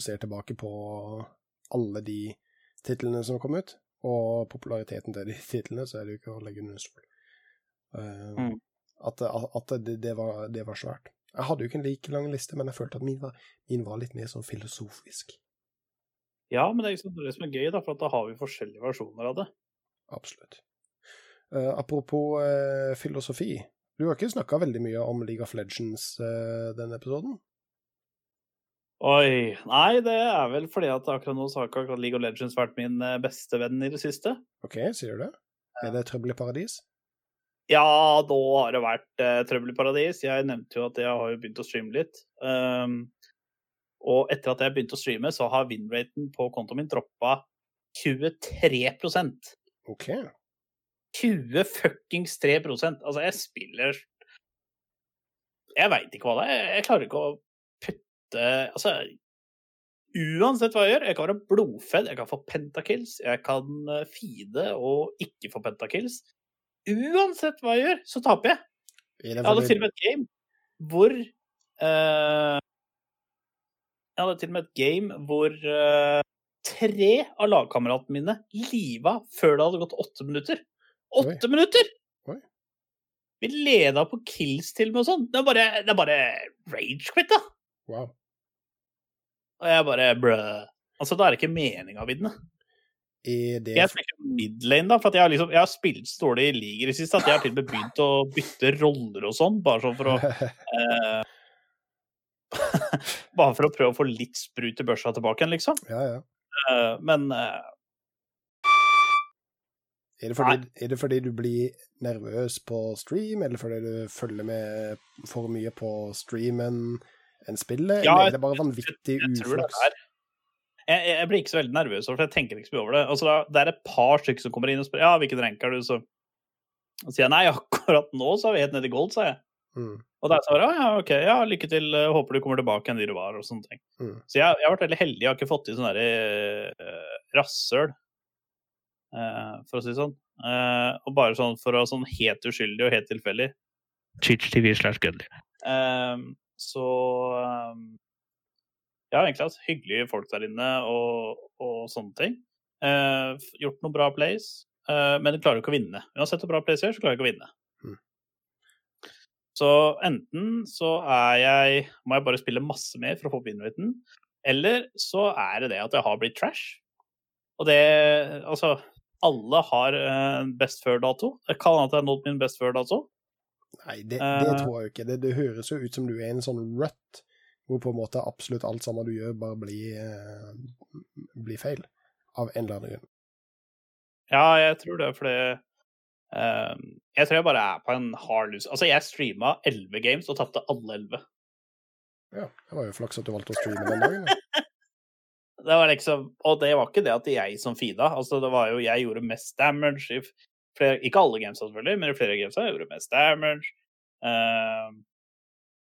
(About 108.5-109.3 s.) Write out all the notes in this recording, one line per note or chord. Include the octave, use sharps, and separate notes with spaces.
D6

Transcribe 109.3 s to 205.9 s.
Er det, fordi, er det fordi du blir nervøs på stream, eller fordi du følger med for mye på streamen enn spillet, Ja, eller er det bare vanvittig jeg det uflaks? jeg, jeg jeg blir ikke så veldig nervøs for jeg tenker ikke så mye over det. Altså, da- det er et par stykker som kommer inn og spør ja, hvilken rank er du, så og sier jeg nei, akkurat nå så er vi helt nede i gold, sa jeg. Mm. Og da sa jeg ja, ok, ja, lykke til, eh, håper du kommer tilbake enn de du var, og sånne ting. Mm. Så jeg, jeg har vært veldig heldig, jeg har ikke fått i sånn derre uh, rasshøl, for å si det sånn. Eh, og bare sånn for å være sånn helt uskyldig og helt tilfeldig. Chich TV slash Gudly. Eh, så eh, har egentlig hatt hyggelige folk der inne og, og sånne ting. Eh, gjort noen bra plays. eh, men klarer ikke å vinne. Uansett hvor bra plays gjør, så klarer jeg ikke å vinne. Mm. Så enten så er jeg må jeg bare spille masse mer for å få opp winraten, eller så er det det at jeg har blitt trash. Og det Altså, alle har eh, best før-dato. Kan hende at jeg har nådd min best før-dato. Nei, det, det Eh. tror jeg ikke. Det, det høres jo ut som du er i en sånn rut, hvor på en måte absolutt alt sammen du gjør, bare blir, eh, blir feil. Av en eller annen grunn. Ja, jeg tror det, fordi uh, Jeg tror jeg bare er på en hard lose. Altså, jeg streama 11 games og tapte alle 11. Ja, det var jo flaks at du valgte å streame den dagen. Det var liksom, og det var ikke det at jeg som feeda. Altså, det var jo Jeg gjorde mest damage i flere Ikke alle gamesa, selvfølgelig, men i flere games jeg gjorde mest damage. Uh,